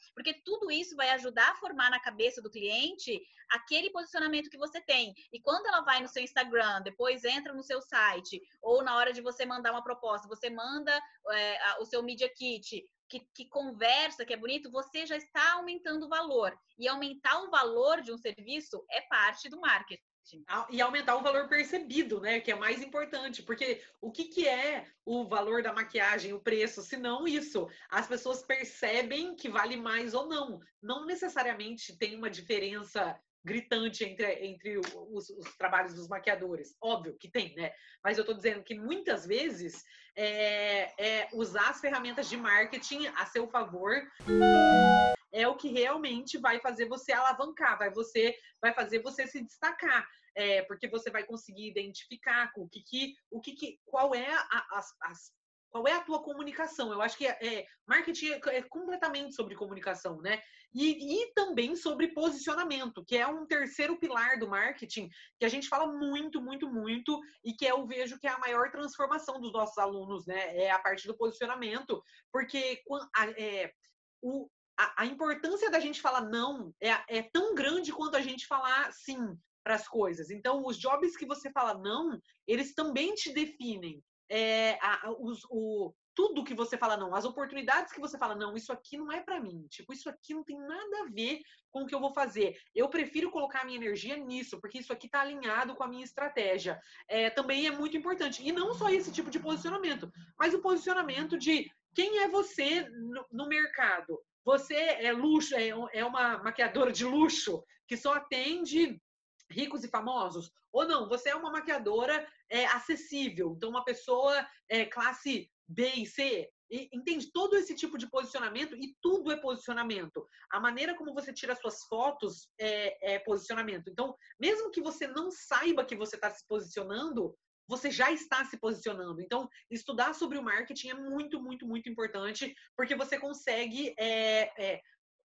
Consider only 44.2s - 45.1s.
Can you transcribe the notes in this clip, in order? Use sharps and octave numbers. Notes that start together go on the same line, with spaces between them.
G#3 F4 A4
F#5
D#4 D#5 E5
F#3 A3 B4
G#5
B4 D#5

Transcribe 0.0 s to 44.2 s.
Porque tudo isso vai ajudar a formar na cabeça do cliente aquele posicionamento que você tem. E quando ela vai no seu Instagram, depois entra no seu site, ou na hora de você mandar uma proposta, você manda é, o seu Media Kit, que, que, conversa, que é bonito, você já está aumentando o valor. E aumentar o valor de um serviço é parte do marketing. E aumentar o valor percebido, né? Que é mais importante, porque o que, que é o valor da maquiagem, o preço, se não isso? As pessoas percebem que vale mais ou não. Não necessariamente tem uma diferença gritante entre, entre os, os, trabalhos dos maquiadores. Óbvio que tem, né? Mas eu estou dizendo que muitas vezes é, é, usar as ferramentas de marketing a seu favor